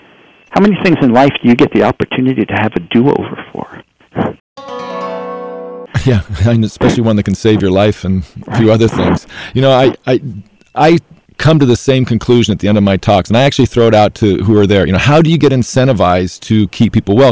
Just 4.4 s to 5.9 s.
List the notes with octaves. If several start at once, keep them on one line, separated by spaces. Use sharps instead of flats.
C#4
B3
F#3
A3
A3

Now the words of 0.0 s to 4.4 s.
How many things in life do you get the opportunity to have a do-over for